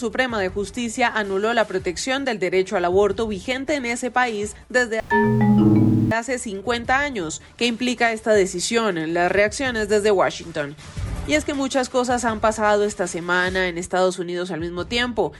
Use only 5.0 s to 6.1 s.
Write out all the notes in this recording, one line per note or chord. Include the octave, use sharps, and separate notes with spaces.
A3 G#4 A#5 A6
B2
G#3
A2 D3 D#4 E4
B3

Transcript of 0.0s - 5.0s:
Suprema de Justicia anuló la protección del derecho al aborto vigente en ese país desde